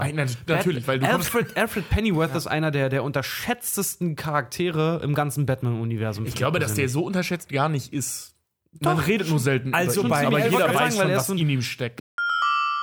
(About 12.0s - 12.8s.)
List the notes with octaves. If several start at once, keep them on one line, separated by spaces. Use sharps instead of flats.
F6
E6
D6